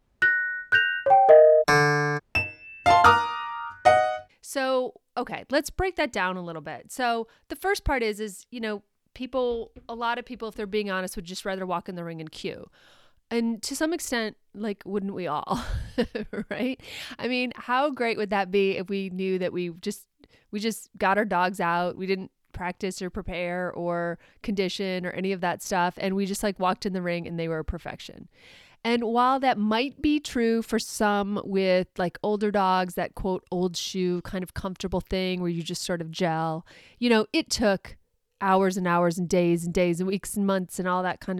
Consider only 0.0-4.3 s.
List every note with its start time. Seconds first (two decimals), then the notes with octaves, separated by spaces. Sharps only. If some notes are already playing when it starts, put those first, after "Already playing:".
0.22 F#6 A#6
0.72 F#6 G6 A#6 F7
1.06 C#5 G5
1.29 A#4 D#5 E5
1.68 D3
2.35 E7
2.86 F5 A5 C6
3.04 A#5 D6 D#6 F6 F#6
3.85 D#5 F#5